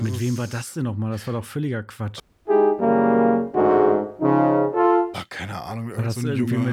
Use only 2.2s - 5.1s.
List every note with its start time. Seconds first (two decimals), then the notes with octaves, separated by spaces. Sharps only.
2.48 G#3 D#4 E4 G4 G#4
2.80 F#2 C#3 E3 G3 A#3
3.55 A1 G#2 D3 G#3 A3 F#4
4.21 C#3 F3 D#4
4.74 F4 A4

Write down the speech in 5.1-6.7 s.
Ach, keine Ahnung, war das so ein irgendwie junger.